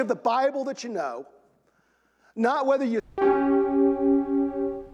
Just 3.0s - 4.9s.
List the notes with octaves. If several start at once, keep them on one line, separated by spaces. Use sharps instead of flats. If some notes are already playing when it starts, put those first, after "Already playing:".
C#4 G4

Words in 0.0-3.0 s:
of the Bible that you know, not whether you